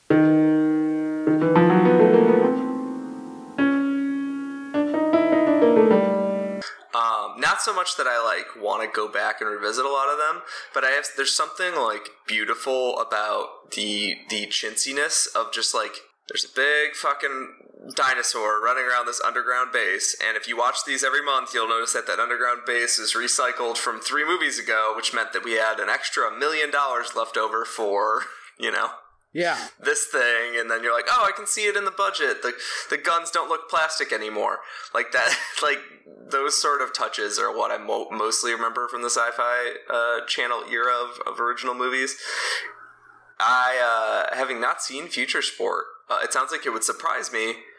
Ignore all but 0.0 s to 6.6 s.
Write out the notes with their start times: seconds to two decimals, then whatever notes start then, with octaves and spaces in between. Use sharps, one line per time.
0.10 D#3
1.27 D#3
1.41 E3
1.55 F3
1.70 F#3
1.85 B3
1.99 A3
2.14 A#3
2.28 B3
2.43 C4
3.58 C#4
4.74 D4
4.94 D#4
5.13 E4
5.32 D#4
5.47 D4
5.62 A#3
5.76 A3
5.91 G3